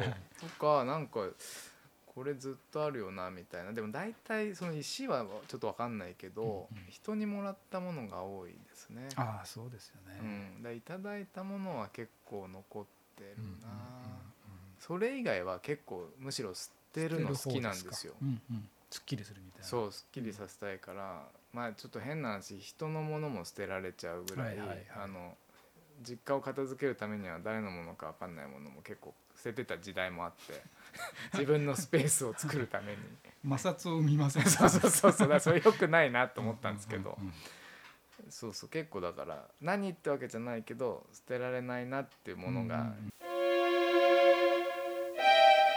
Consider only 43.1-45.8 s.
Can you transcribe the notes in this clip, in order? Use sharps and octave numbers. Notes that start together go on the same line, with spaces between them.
F4 C#5
D#5 E5 G5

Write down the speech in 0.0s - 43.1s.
はい。とかなんかこれずっとあるよなみたいな。でも大体その石はちょっと分かんないけど、うんうん。人にもらったものが多いですね。ああそうですよね、うん、だいただいたものは結構残ってるな、うんうんうんうん。それ以外は結構むしろ捨てるの好きなんですよ。か？うんうん、すっきりするみたいな。そうすっきりさせたいから、まあちょっと変な話人のものも捨てられちゃうぐらい,、はいはいはい。あの実家を片付けるためには誰のものか分かんないものも結構捨ててた時代もあって自分のスペースを作るために。摩擦を生みません。そうそうそうそう。だそれよくないなと思ったんですけど、うんうんうんそうそう結構だから何ってわけじゃないけど捨てられないなっていうものがうんうんうん。